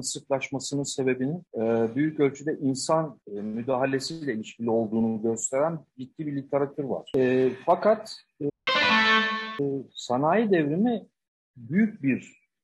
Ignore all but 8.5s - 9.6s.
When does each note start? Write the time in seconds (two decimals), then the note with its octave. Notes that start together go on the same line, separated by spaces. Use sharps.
8.69 C5
8.76 D4
8.82 B4
8.89 A3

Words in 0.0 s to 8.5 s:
sıklaşmasının sebebinin e, büyük ölçüde insan e, müdahalesiyle ilişkili olduğunu gösteren ciddi bir literatür var. Fakat